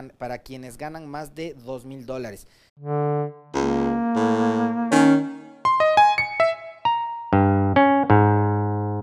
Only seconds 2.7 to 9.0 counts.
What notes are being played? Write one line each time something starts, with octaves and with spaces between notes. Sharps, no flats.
D3
C#2 A#3
A2
D#3 C#4
C6
D#5
G#5
C#7
E5
A#5
G2
C#4
G#2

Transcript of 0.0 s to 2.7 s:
para quienes ganan más de 2 mil dólares.